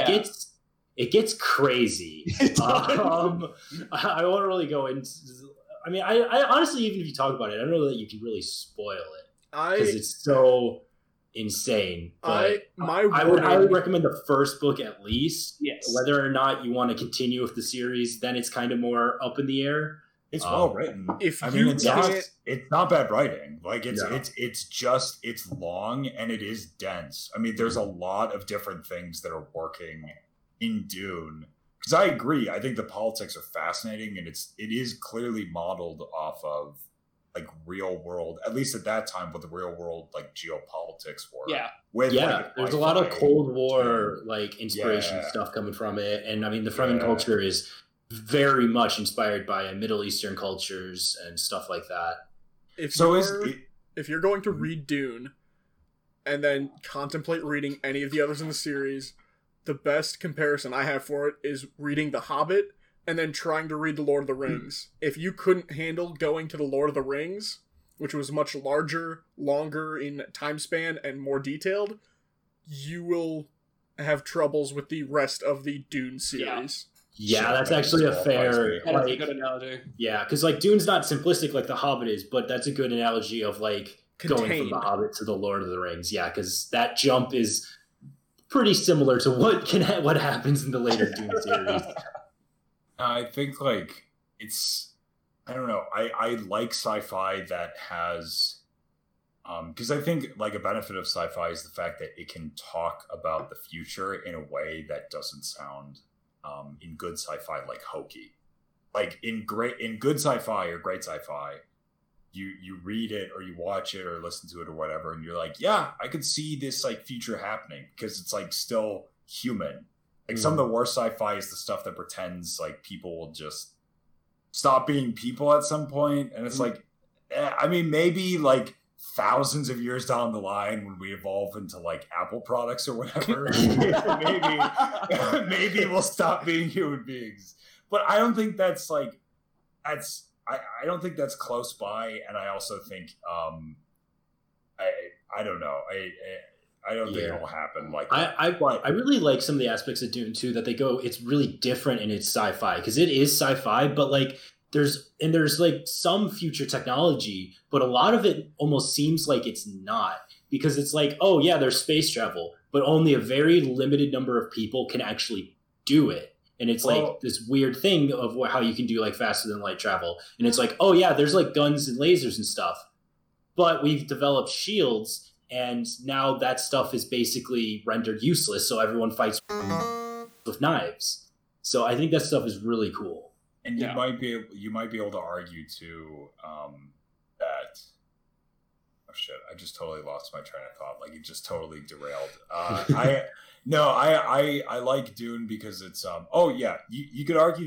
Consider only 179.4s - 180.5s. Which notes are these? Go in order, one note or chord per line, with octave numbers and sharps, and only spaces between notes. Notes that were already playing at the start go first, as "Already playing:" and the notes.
G#3
G2
E3
A#3